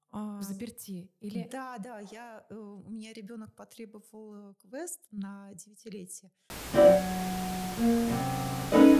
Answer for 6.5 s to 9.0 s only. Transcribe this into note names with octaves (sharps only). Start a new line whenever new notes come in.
G3 C4 E4 F#4 B4 D5
F#3
A#3
F#2 C3
G#3 C#4 D#4 A4 B4 D#5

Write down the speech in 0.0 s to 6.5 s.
А, в заперти? Или... Да, да, я, э, у меня ребенок потребовал э, квест на девятилетие.